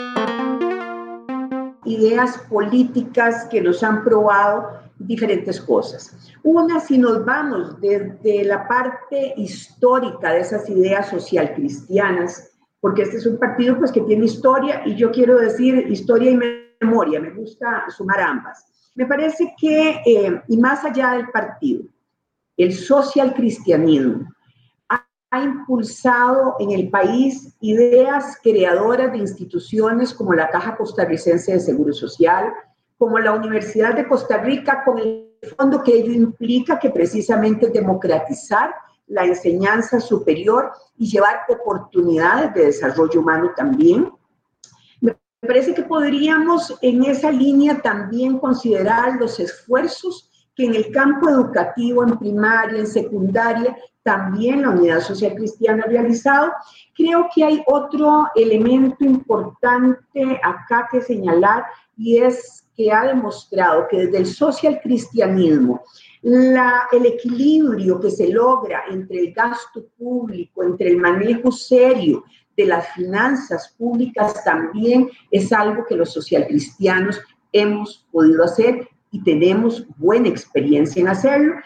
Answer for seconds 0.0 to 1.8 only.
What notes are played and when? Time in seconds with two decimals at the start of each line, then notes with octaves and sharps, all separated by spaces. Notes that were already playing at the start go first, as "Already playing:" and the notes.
Already playing: B3
0.16 A3 C4
0.27 A#3
0.39 C4
0.61 F4
0.71 F#4
0.80 F4
1.29 C4
1.51 C4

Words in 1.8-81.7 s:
ideas políticas que nos han probado diferentes cosas. Una, si nos vamos desde la parte histórica de esas ideas social cristianas, porque este es un partido pues que tiene historia y yo quiero decir historia y me memoria, me gusta sumar ambas. Me parece que, eh, y más allá del partido, el social cristianismo ha, impulsado en el país ideas creadoras de instituciones como la Caja Costarricense de Seguro Social, como la Universidad de Costa Rica, con el fondo que ello implica, que precisamente democratizar la enseñanza superior y llevar oportunidades de desarrollo humano también. Me parece que podríamos en esa línea también considerar los esfuerzos que en el campo educativo, en primaria, en secundaria, también la Unidad Social Cristiana ha realizado. Creo que hay otro elemento importante acá que señalar y es que ha demostrado que desde el social cristianismo la, el equilibrio que se logra entre el gasto público, entre el manejo serio de las finanzas públicas, también es algo que los socialcristianos hemos podido hacer y tenemos buena experiencia en hacerlo.